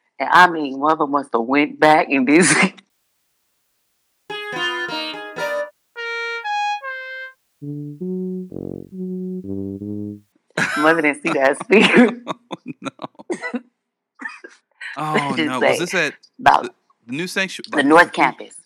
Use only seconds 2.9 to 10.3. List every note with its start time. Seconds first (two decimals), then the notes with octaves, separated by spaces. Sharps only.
4.30 G#4
4.52 B3 F4
4.88 A#3 D#4
5.14 G#4
5.36 B3 A#4 D5
5.97 A#4
6.44 G#5
6.83 C5
7.62 D3
8.01 F#3
8.50 F#1
8.93 F#3
9.44 G2
9.80 G#2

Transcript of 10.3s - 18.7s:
mother didn't see that speaker oh no. Oh no. Was this at about the new sanctuary? the North Campus.